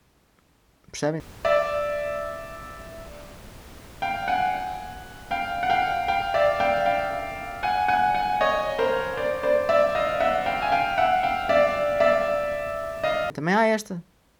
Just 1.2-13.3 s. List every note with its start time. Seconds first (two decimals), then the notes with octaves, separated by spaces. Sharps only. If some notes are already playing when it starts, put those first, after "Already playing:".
1.45 D5 E5
4.02 F5 G5
4.28 F#5 G#5
5.31 F5 G5
5.63 F#5
5.70 F5 G5
6.08 F5 G5
6.34 D5 E5
6.60 F5 G5
6.85 F5 G5
7.63 F#5 G#5
7.88 F#5 G#5
8.15 F#5 G#5
8.41 C#5 D#5
8.78 A#4 C5
9.17 C5 D5
9.43 C5 D5
9.69 D5 E5
9.95 D#5 F5
10.20 E5 F#5
10.46 F5 G5
10.62 G#5
10.71 F5 G5
10.98 E5 F#5
11.23 F5 G5
11.49 D5 E5
12.00 D5 E5
13.04 D#5 F5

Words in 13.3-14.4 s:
Também há esta.